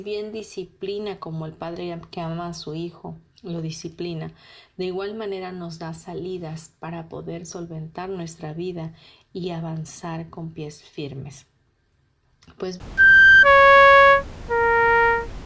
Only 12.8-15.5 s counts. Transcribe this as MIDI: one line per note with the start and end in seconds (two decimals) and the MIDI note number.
12.99 13.40 91
13.45 14.18 73
14.51 15.23 70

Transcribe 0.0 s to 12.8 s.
bien disciplina como el Padre que ama a su Hijo, lo disciplina, de igual manera nos da salidas para poder solventar nuestra vida y avanzar con pies firmes. Pues